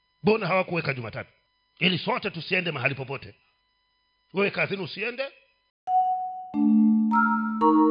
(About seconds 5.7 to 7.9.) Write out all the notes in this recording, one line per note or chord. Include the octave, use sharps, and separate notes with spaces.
F#5
A3 D4
A#5 E6 F6
D#4 A#4 A#5 C#6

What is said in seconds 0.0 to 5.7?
Mbona hawakuweka jumatatu? Ili sote tusiende mahali popote. Wewe kazini usiende